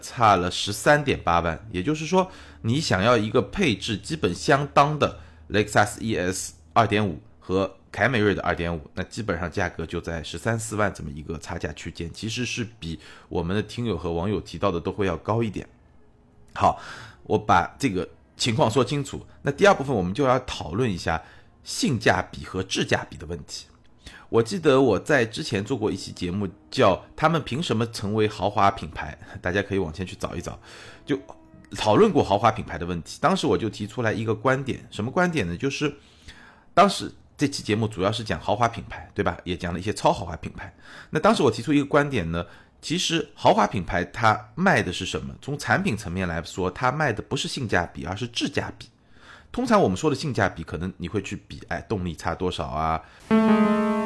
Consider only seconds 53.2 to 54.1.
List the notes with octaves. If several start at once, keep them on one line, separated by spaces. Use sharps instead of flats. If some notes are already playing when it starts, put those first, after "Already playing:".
A3
G#3
G#3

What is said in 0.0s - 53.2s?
差了十三点八万。也就是说，你想要一个配置基本相当的。雷克萨斯 ES 二点五和凯美瑞的二点五，那基本上价格就在十三四万这么一个差价区间，其实是比我们的听友和网友提到的都会要高一点。好，我把这个情况说清楚。那第二部分我们就要讨论一下性价比和质价比的问题。我记得我在之前做过一期节目，叫《他们凭什么成为豪华品牌》，大家可以往前去找一找，就。讨论过豪华品牌的问题，当时我就提出来一个观点，什么观点呢？就是当时这期节目主要是讲豪华品牌，对吧？也讲了一些超豪华品牌。那当时我提出一个观点呢，其实豪华品牌它卖的是什么？从产品层面来说，它卖的不是性价比，而是质价比。通常我们说的性价比，可能你会去比，哎，动力差多少啊，